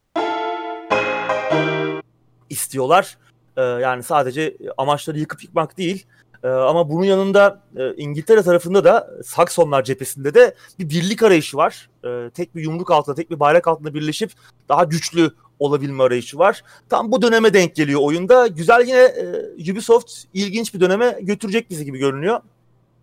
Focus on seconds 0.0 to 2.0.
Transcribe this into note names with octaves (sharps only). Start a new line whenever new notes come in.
E4 F4 A4
A#1 G#4 C5 D#7
C5 D#5 G5
D#3 E4 G4 A#4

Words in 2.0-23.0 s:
istiyorlar. E, yani sadece amaçları yıkıp yıkmak değil. E, ama bunun yanında e, İngiltere tarafında da Saksonlar cephesinde de bir birlik arayışı var. E, tek bir yumruk altında, tek bir bayrak altında birleşip daha güçlü olabilme arayışı var. Tam bu döneme denk geliyor oyunda. Güzel yine e, Ubisoft ilginç bir döneme götürecek bizi gibi görünüyor.